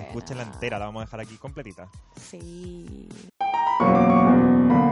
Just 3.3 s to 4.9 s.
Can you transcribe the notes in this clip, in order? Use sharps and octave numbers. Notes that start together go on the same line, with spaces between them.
G5
A#5
B5
F#1 E2 B2 F#3 A#3 C#6
D6
C#6
F#1 E2 B2
D3 A#3 B5